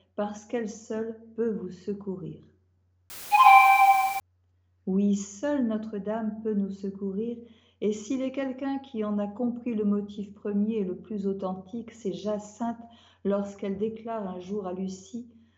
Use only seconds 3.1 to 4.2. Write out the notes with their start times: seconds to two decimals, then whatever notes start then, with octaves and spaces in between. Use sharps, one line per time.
3.32 G#5
3.38 C6
3.45 G5